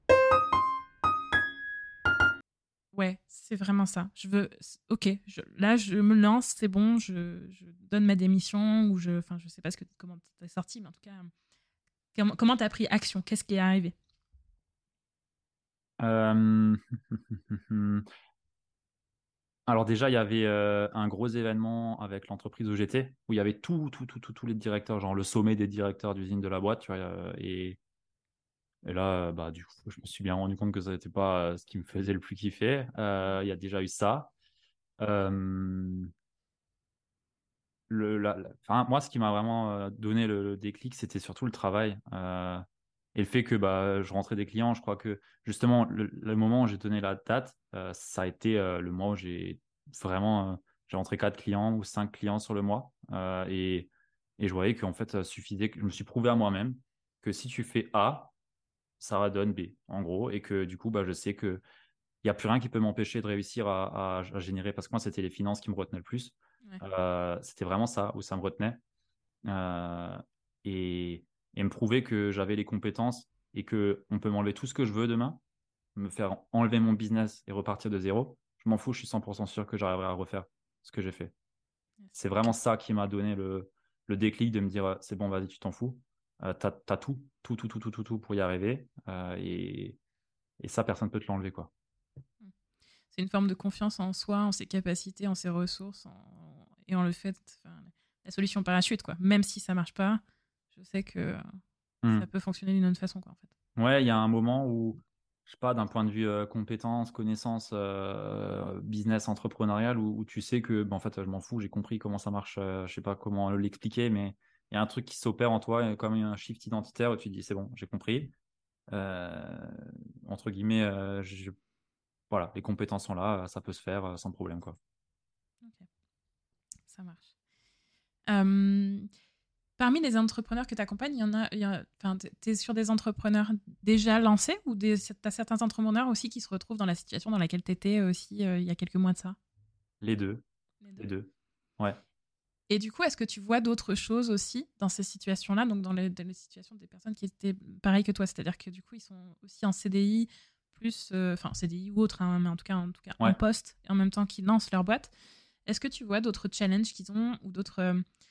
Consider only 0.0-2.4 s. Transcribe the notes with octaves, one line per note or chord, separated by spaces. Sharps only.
C5
D#6
C6
D#6
G#6
F6
F6